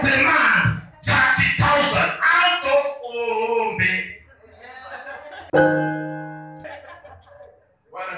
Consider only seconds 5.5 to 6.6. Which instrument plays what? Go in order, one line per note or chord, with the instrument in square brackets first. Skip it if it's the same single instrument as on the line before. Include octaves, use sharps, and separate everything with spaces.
[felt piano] D#3 C5 G#5 F#6 G6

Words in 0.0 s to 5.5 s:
the month 30000 out of ombe